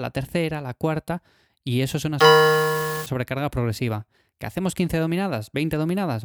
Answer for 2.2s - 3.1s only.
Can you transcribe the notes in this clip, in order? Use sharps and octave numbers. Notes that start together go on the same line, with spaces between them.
D#3 B5